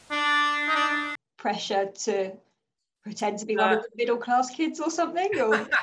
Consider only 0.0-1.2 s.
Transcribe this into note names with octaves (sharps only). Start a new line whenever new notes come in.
D4
D#4
D4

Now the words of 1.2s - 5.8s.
pressure to pretend to be one of the middle class kids or something, or?